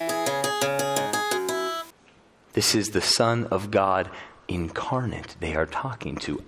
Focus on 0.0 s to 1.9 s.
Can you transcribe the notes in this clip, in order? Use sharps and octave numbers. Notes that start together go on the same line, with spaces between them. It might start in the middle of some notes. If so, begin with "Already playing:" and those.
Already playing: E3
G#4
C#3
G#4
C#3
G#4
G#2
G#4
F#2
E4